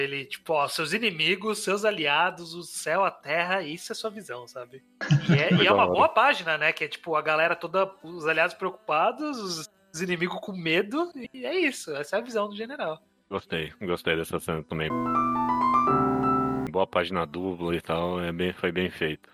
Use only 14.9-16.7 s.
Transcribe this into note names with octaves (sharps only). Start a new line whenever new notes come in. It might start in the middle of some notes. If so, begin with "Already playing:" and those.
Already playing: B2 B3 E4 C6
E6
D6
A5
B5
C6
D6
D2 C3 G3 E6
E6